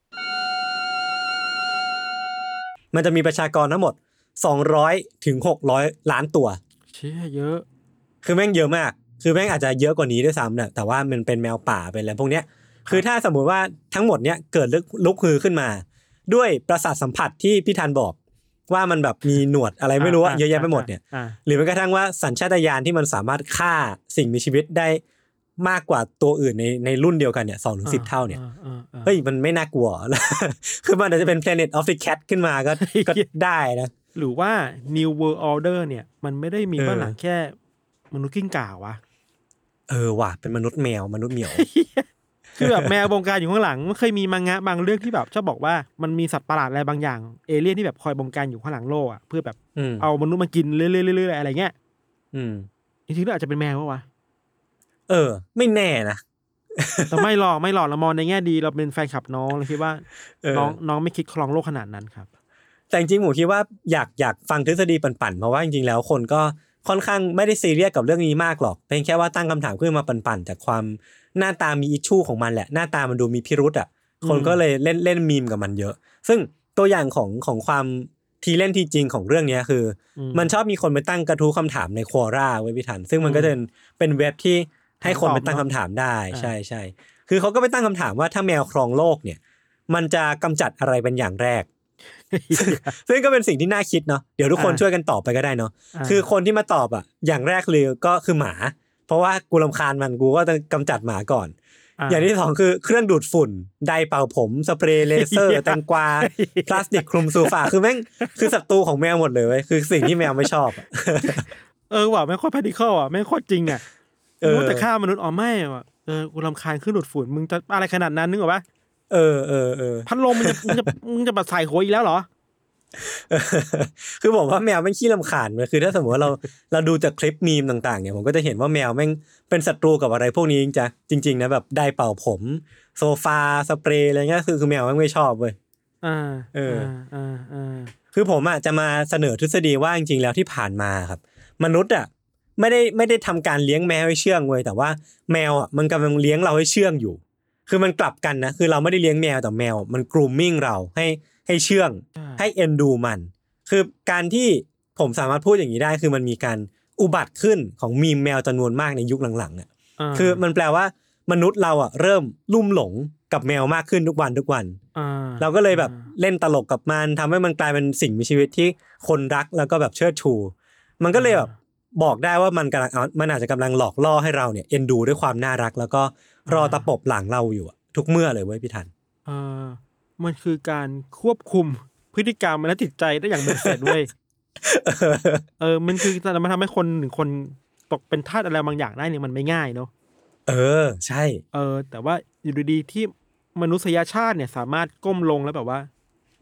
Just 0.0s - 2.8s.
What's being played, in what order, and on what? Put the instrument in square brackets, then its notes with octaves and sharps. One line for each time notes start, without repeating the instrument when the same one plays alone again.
[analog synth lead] F#5 [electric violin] F6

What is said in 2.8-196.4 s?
มันจะมีประชากรทั้งหมด 200ถึง 600 ล้านตัว เชี่ยเยอะคือแม่งเยอะมาก คือแม่งอาจจะเยอะกว่านี้ด้วยซ้ำนะแต่ว่ามันเป็นแมวป่าเป็นอะไรพวกเนี้ยคือถ้าสมมุติว่าทั้งหมดเนี้ยเกิดลุกลุกฮือขึ้นมาด้วยประสาทสัมผัสที่พี่ธันบอกว่ามันแบบมีหนวดอะไรไม่รู้อะเยอะแยะไปหมดเนี่ยอ่าหรือแม้กระทั่งว่าสัญชาตญาณที่มันสามารถฆ่าสิ่งมีชีวิตได้มากกว่าตัวอื่นในในรุ่นเดียวกันเนี่ยสองถึงสิบเท่าเนี่ยอ่อ่าอ่าเฮ้ยมันไม่น่ากลัวเหรอ คือมันอาจจะเป็น Planet of the Cat ขึ้นมาก็ ก็ได้นะหรือว่า New World Order เนี่ย มันไม่ได้มีเออเบื้องหลังแค่ มนุษย์กิ้งก่าวะเออว่ะเป็นมนุษย์แมวมนุษย์เหมียวคือแบบแมวบงการอยู่ข้างหลังมันเคยมีมังงะบางเรื่องที่แบบชอบบอกว่ามันมีสัตว์ประหลาดอะไรบางอย่าง เอเลี่ยนที่แบบคอยบงการอยู่ข้างหลังโลกอะเพื่อแบบอืมเอามนุษย์มากินเรื่อยๆๆๆอะไรเงี้ยอืมจริงๆแล้วอาจจะเป็นแมวปะวะเออ ไม่แน่นะแต่ไม่หรอกไม่หรอกเรามองในแง่ดีเราเป็นแฟนคลับน้องเราคิดว่าเออน้องน้องไม่คิดครองโลกขนาดนั้นครับแต่จริงๆผมคิดว่าอยากอยากฟังทฤษฎีปั่นๆเพราะว่าจริงๆแล้วคนก็ค่อนข้างไม่ได้ซีเรียสกับเรื่องนี้มากหรอก เพียงแค่ว่าตั้งคำถามขึ้นมาปั่นๆจากความหน้าตามีอิชชูของมันแหละ หน้าตามันดูมีพิรุษอะคนก็เลยเล่นเล่นมีมกับมันเยอะซึ่งตัวอย่างของของความทีเล่นทีจริงของเรื่องเนี้ยคืออืมมันชอบมีคนไปตั้งกระทู้คำถามในควอร่าไว้พิถัน ซึ่งมันก็จะเป็นเป็นเว็บที่ให้คนไปตั้งคำถามได้อ่าใช่ใช่คือเขาก็ไปตั้งคำถามว่าถ้าแมวครองโลกเนี่ยมันจะกำจัดอะไรเป็นอย่างแรกซึ่งก็เป็นสิ่งที่น่าคิดเนาะเดี๋ยวทุกคนอ่าช่วยกันตอบไปก็ได้เนาะอ่าคือคนที่มาตอบอะ อย่างแรกเลยก็คือหมาเพราะว่ากูรำคาญมันกูก็จะกำจัดหมาก่อนอย่างที่สองคือเครื่องดูดฝุ่นไดร์เป่าผมสเปรย์เลเซอร์แตงกวาพลาสติกคลุมโซฟาคือแม่งคือศัตรูของแมวหมดเลยเว้ยคือสิ่งที่แมวไม่ชอบอะ เออว่ะแม่งโคตร practical อะแม่งโคตรจริงอะ เออรู้แต่ฆ่ามนุษย์อ๋อไม่ว่ะเออกูรำคาญเครื่องดูดฝุ่นมึงจะอะไรขนาดนั้นนึกออกปะเออเออเออพัดลมมึงจะมึงจะมึงจะมาใส่หัวอีกแล้วเหรอคือผมว่าแมวแม่งขี้รำคาญเลยคือถ้าสมมติว่าเราเราดูจากคลิปมีมต่างๆเนี่ยผมก็จะเห็นว่าแมวแม่งเป็นศัตรูกับอะไรพวกนี้จริงจ้ะจริงๆนะแบบไดร์เป่าผมโซฟาสเปรย์อะไรเงี้ยคือคือแมวแม่งไม่ชอบเว้ยอ่าเอออ่าอ่าคือผมอะจะมาเสนอทฤษฎีว่าจริงๆแล้วที่ผ่านมาครับมนุษย์อะไม่ได้ไม่ได้ทำการเลี้ยงแมวให้เชื่องเว้ยแต่ว่าแมวอะมันกำลังเลี้ยงเราให้เชื่องอยู่ คือมันกลับกันนะคือเราไม่ได้เลี้ยงแมวแต่แมว มัน grooming เราให้ ให้เชื่องให้เอ็นดูมันคือการที่ผมสามารถพูดอย่างนี้ได้ คือมันมีการอุบัติขึ้นของมีมแมวจำนวนมากในยุคหลังๆเนี่ยาคือมันแปลว่ามนุษย์เราอะเริ่มลุ่มหลงกับแมวมากขึ้นทุกวันทุกวันอ่เราก็เลยแบบเล่นตลกกับมันทำให้มันกลายเป็นสิ่งมีชีวิตที่คนรักแล้วก็แบบเชิดชูมันก็เลยแบบบอกได้ว่ามันกำลังเอามันอาจจะกำลังหลอกล่อให้เราเนี่ยเอ็นดูด้วยความน่ารัก แล้วก็รอตะปบหลังเราอยู่อะทุกเมื่อเลยเว้ยพี่ทันเออมันคือการควบคุมพฤติกรรมและจิตใจได้อย่างเบ็ดเสร็จเว้ยเออ มันคือแต่มันทำให้คนหนึ่งคนตกเป็นทาสอะไรบางอย่างได้เนี่ยมันไม่ง่ายเนาะเออ ใช่เออ แต่ว่าอยู่ดีๆที่มนุษยชาติเนี่ยสามารถก้มลงแล้วแบบว่า